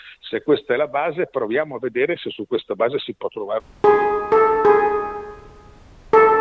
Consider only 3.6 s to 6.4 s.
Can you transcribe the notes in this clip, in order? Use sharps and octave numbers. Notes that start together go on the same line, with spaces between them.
G#4
A4
G#4
A4